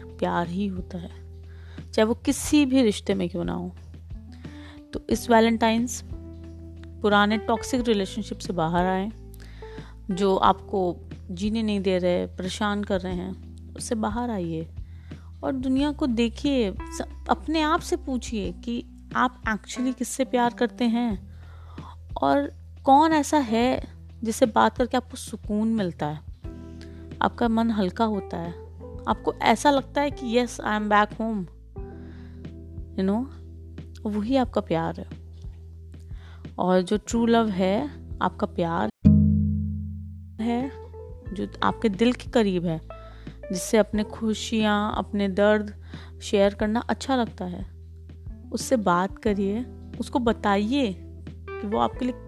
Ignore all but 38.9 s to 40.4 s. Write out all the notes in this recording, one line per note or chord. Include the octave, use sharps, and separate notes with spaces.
F2 D#3 G#3